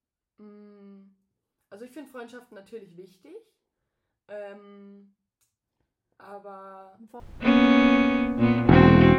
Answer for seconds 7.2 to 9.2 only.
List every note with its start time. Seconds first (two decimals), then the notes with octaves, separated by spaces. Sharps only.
7.41 A#3 B3 C#4
8.38 A#2 B3
8.69 E1 C4 F#4